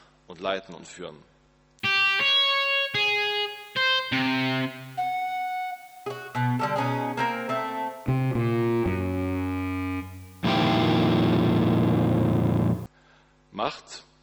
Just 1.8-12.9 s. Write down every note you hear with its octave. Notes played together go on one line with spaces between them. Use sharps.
G4
C#5
G#4
C5
C3
F#5
F#4 G#4
B2 B3
D3 G3 A4
B2 C#4 D#4 G#4
A#3 C4 A#4
A3 C4
C3
A#2
F#2
F2 A#2 D#3 E4 G4 G5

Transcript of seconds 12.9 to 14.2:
Macht